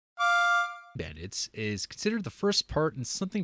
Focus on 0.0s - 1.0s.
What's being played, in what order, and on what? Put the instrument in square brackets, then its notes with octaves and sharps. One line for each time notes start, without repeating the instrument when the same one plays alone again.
[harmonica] F5 D6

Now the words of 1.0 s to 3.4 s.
Bandits is considered the first part in something